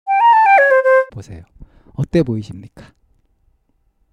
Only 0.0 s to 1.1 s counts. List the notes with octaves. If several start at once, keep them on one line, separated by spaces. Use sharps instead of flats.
G5
A#5
A5
G5
C#5
C5
C5